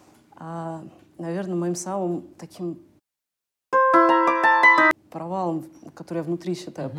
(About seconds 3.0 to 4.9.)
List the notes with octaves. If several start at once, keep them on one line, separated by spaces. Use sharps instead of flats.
C5
E4
A#5
D6
A5
B5
D#4